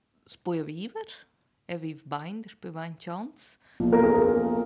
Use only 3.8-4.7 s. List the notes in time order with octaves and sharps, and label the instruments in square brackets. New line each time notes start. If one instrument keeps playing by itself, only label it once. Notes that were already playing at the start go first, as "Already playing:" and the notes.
Already playing: [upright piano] B1 A#2 F3
A#4
G#4
A#4